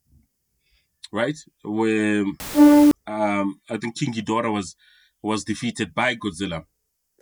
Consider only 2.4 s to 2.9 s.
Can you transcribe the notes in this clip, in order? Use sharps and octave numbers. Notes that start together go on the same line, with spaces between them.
D4